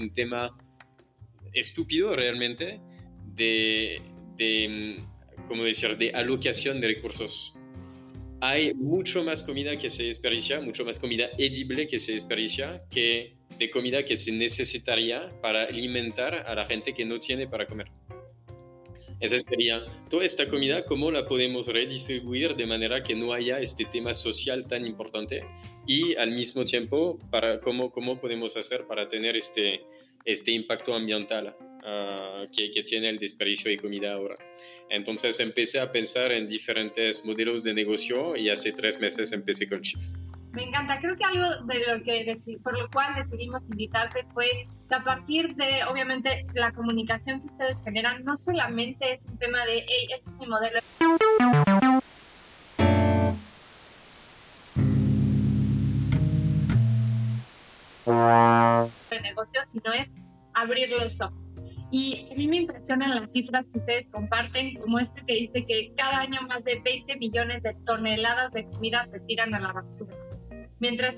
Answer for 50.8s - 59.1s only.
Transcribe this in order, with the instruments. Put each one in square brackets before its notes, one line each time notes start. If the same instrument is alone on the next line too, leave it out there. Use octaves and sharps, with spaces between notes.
[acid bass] E4
A4
B3
D3
G3
C4
[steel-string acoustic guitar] F#2 A#2 A3 D4
[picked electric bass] C#2 G#2 C3
[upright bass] D#3 E3
A#2 A3
[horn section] A#2